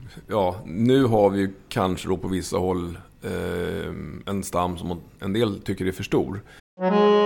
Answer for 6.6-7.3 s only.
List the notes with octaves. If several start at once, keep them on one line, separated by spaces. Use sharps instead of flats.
F#3
G#3